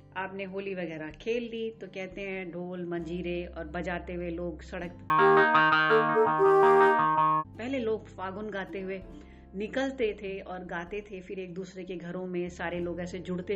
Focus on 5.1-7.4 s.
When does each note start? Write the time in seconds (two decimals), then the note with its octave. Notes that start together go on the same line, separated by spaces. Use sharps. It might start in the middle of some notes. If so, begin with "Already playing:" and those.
Already playing: D#3
5.19 A#3 G4
5.37 D#4
5.55 D#3
5.72 D#3
5.90 A#3 A4
6.09 D#4
6.15 A4
6.27 D#3
6.39 G4
6.45 D#3
6.63 A#3
6.80 D#4
6.99 D#3
7.18 D#3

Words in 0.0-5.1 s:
आपने होली वगैरह खेल ली तो कहते हैं ढोल, मंजीरे और बजाते हुए लोग सड़क,